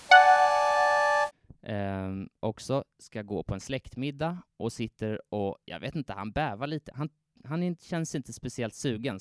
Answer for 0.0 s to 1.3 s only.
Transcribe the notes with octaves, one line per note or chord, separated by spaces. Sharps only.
D5 F#5 G#5 A5